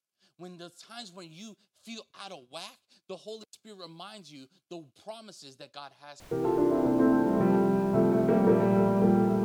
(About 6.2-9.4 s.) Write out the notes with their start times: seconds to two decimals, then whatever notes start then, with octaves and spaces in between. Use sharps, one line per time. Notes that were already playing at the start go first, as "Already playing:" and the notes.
6.31 C3 E3 G4 A#4
6.44 F4 A4
6.58 D4 F4
6.71 C4 E4
6.85 C3 E3 A#3 D4
6.99 A3 C4
7.12 A3
7.26 G3
7.33 A3
7.39 C3 F3 G3
7.93 C3 F3 A3
8.12 A3
8.29 G3 A#3
8.47 A#2 F3 G3 A#3
8.60 G3
8.75 A3
8.87 G3
9.01 A#2 F3 G3 A#3
9.28 A3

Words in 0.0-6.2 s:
When the times when you feel out of whack, the Holy Spirit reminds you the promises that God has